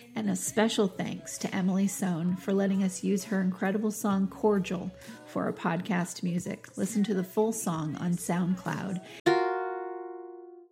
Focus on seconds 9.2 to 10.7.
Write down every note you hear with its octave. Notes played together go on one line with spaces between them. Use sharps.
F4 F#4 A#4